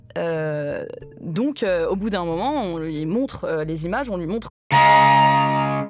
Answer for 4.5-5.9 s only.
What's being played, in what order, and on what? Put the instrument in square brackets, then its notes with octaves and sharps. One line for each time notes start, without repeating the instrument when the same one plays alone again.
[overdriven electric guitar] C#3 G#3 [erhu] A#5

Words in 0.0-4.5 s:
Euh, donc, euh, au bout d'un moment, on lui montre euh, les images, on lui montre